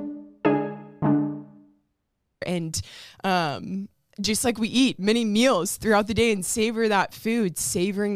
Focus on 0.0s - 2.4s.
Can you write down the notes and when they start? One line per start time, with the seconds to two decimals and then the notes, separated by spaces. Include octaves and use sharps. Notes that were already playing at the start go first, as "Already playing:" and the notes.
Already playing: G#3 D4
0.45 D3 G#3 D4 G#4 G#5
1.02 D3 G#3 D4